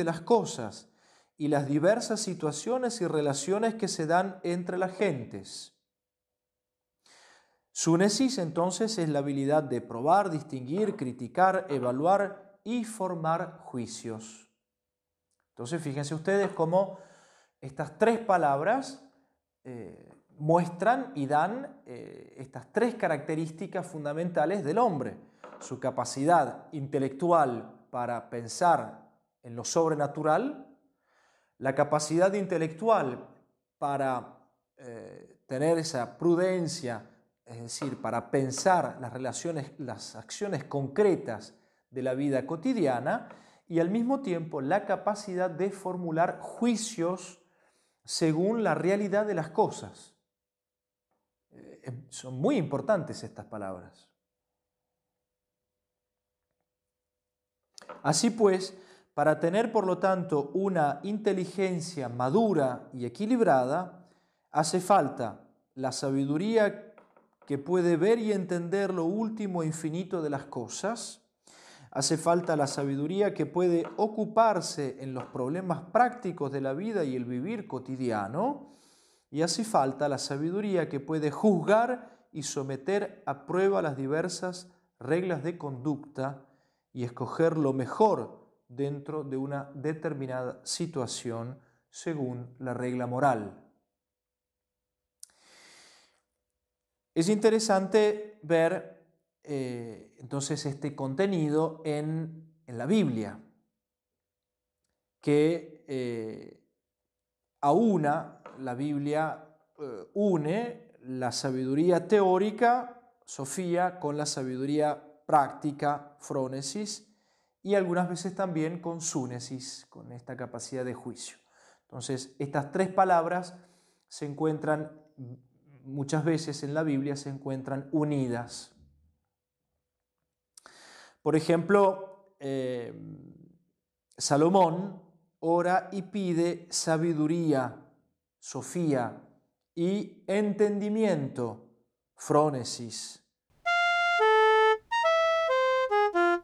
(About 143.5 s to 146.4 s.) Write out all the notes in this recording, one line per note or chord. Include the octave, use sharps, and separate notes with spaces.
F5
A4
A#5
E5
C5
G#4
F4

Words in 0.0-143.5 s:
de las cosas y las diversas situaciones y relaciones que se dan entre las gentes. Súnesis entonces es la habilidad de probar, distinguir, criticar, evaluar y formar juicios. Entonces fíjense ustedes cómo estas tres palabras eh, muestran y dan eh, estas tres características fundamentales del hombre su capacidad intelectual para pensar en lo sobrenatural, la capacidad intelectual para eh, tener esa prudencia, es decir, para pensar las relaciones, las acciones concretas de la vida cotidiana, y al mismo tiempo la capacidad de formular juicios según la realidad de las cosas. Eh, son muy importantes estas palabras. Así pues, para tener por lo tanto una inteligencia madura y equilibrada, hace falta la sabiduría que puede ver y entender lo último e infinito de las cosas, hace falta la sabiduría que puede ocuparse en los problemas prácticos de la vida y el vivir cotidiano, y hace falta la sabiduría que puede juzgar y someter a prueba las diversas reglas de conducta y escoger lo mejor dentro de una determinada situación según la regla moral. Es interesante ver eh, entonces este contenido en, la Biblia, que eh, aúna, la Biblia eh, une la sabiduría teórica, Sofía, con la sabiduría práctica, frónesis, y algunas veces también con súnesis, con esta capacidad de juicio. Entonces, estas tres palabras se encuentran muchas veces en la Biblia, se encuentran unidas. Por ejemplo, eh, Salomón ora y pide sabiduría, sofía y entendimiento, frónesis